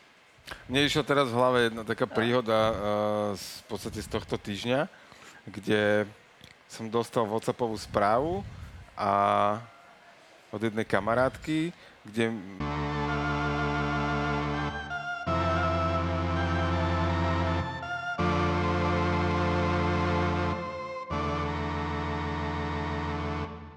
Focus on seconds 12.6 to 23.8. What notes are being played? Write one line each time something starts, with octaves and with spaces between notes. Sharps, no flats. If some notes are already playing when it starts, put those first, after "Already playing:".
Already playing: D2 D3 A3
A#5
A5
F5
G5
F5
F2 C3 E3 E5
A#5
A5
G5
F5
E5
G5
A5
A#5
A5
F5
F2 D3 F3 A3 D5
C5
D5
C5
C5
E2 D3 A3 D5
A#5